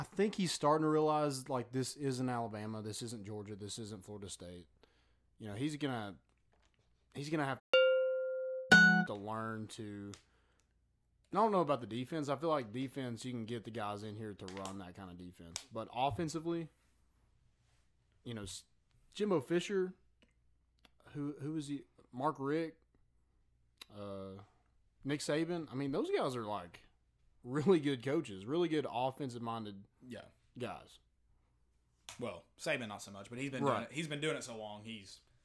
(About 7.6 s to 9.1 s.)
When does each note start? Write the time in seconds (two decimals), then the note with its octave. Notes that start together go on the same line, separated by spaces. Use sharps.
7.73 C5
8.72 F3 G#3 F#5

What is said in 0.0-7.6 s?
think he's starting to realize like this isn't Alabama, this isn't Georgia, this isn't Florida State. You know, he's gonna he's gonna have